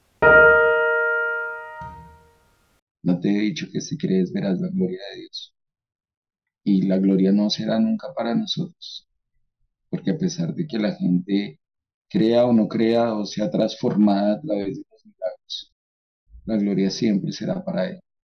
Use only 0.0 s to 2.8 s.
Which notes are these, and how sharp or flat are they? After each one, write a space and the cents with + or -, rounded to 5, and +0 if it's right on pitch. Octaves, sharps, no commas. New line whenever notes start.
A#4 +0 D#5 +0